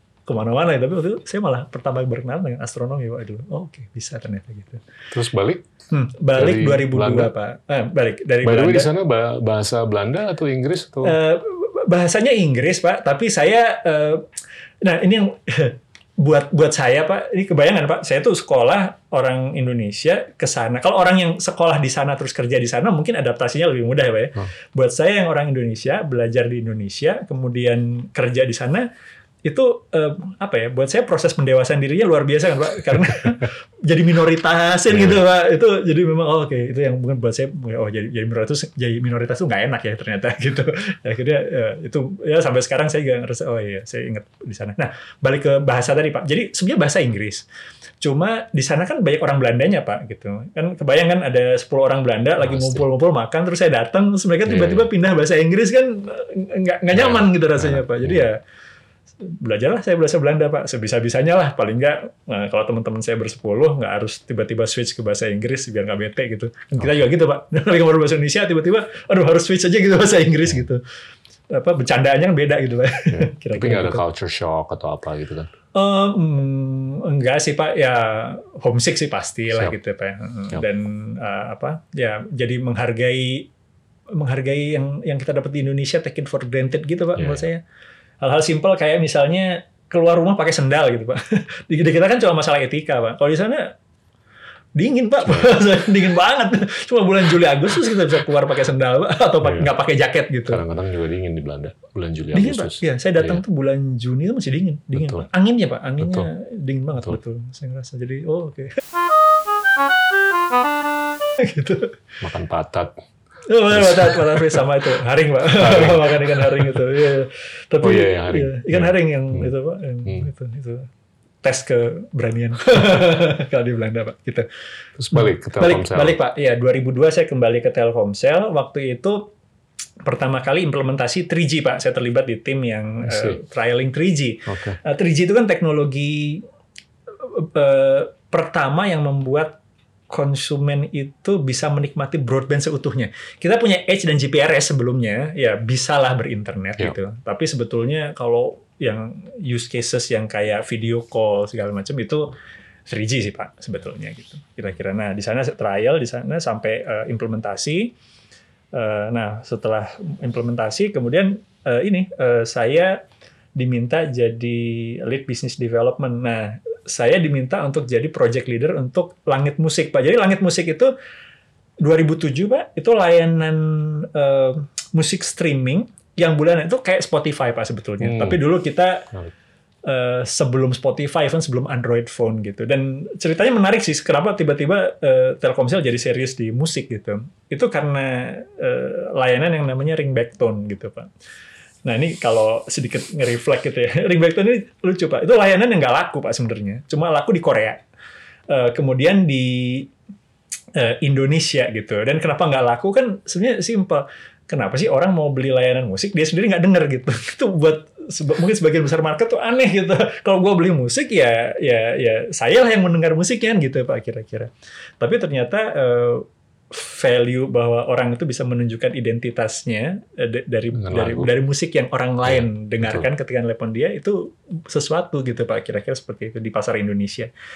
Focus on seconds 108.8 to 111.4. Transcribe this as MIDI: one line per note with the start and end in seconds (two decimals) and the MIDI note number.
108.95 109.06 65
109.10 109.37 75
109.47 109.58 68
109.64 109.75 79
109.78 109.88 61
109.89 110.09 78
110.12 110.31 67
110.33 110.46 65
110.52 110.60 59
110.64 110.79 62
110.83 111.13 62
111.21 111.34 74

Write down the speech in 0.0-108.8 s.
ke mana-mana ya tapi waktu itu saya malah pertama berkenalan dengan astronomi pak dulu oh, oke bisa ternyata gitu Terus balik? Hmm, balik Dari 2002 Belanda? pak eh, balik dari By way Belanda di sana ba- bahasa Belanda atau Inggris atau? Eh, bahasanya Inggris pak, tapi saya, eh, nah ini yang buat buat saya pak, ini kebayangan pak, saya tuh sekolah orang Indonesia ke sana. Kalau orang yang sekolah di sana terus kerja di sana, mungkin adaptasinya lebih mudah ya pak ya. Hmm. Buat saya yang orang Indonesia belajar di Indonesia, kemudian kerja di sana, itu eh, apa ya? Buat saya proses pendewasaan dirinya luar biasa kan pak, karena jadi minoritasin gitu pak. Itu jadi memang oh, oke itu yang mungkin buat saya oh jadi jadi minoritas jadi minoritas tuh nggak enak ya ternyata gitu. Akhirnya eh, itu ya sampai sekarang saya juga ngerasa oh iya saya ingat di sana. Nah balik ke bahasa tadi pak. Jadi sebenarnya bahasa Inggris. Cuma di sana kan banyak orang Belandanya pak gitu. Kan kebayang kan ada 10 orang Belanda lagi ngumpul-ngumpul makan terus saya datang terus mereka Iya, tiba-tiba pindah bahasa Inggris kan nggak nggak nyaman gitu rasanya pak. Jadi ya belajarlah saya bahasa Belanda pak. Sebisa-bisanya lah paling nggak. Nah, kalau teman-teman saya bersepuluh nggak harus tiba-tiba switch ke bahasa Inggris biar nggak bete gitu. Dan kita juga gitu pak. Lagi ngomong bahasa Indonesia tiba-tiba aduh harus switch aja gitu bahasa Inggris gitu. Apa bercandaannya kan beda gitu pak. Tapi nggak ada gitu. culture shock atau apa gitu kan? Mm, enggak sih pak. Ya homesick sih pasti lah gitu pak. Siap. dan eh, apa ya jadi menghargai menghargai yang yang kita dapat di Indonesia take it for granted gitu pak Iya, menurut saya hal-hal simpel kayak misalnya keluar rumah pakai sendal gitu pak di di kita kan cuma masalah etika pak kalau di sana dingin pak dingin banget cuma bulan Juli Agustus kita bisa keluar pakai sendal Pak. atau Iya. nggak pakai jaket gitu Kadang-kadang juga dingin di Belanda, bulan Juli Dingin pak, Agustus. iya saya datang Iya. tuh bulan Juni itu masih dingin, dingin Betul. pak. Anginnya pak, anginnya Betul. dingin banget Betul. betul. Saya ngerasa jadi oh oke